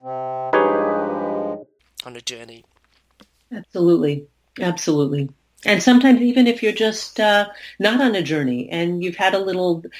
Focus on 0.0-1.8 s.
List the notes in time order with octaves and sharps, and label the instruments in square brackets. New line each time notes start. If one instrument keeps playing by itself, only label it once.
[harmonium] C3 C4
[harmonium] G2 F3 G#3 [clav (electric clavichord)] D#4 G#4 C#5 [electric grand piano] G4 B4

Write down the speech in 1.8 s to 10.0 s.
on a journey. Absolutely, absolutely. And sometimes even if you're just uh, not on a journey and you've had a little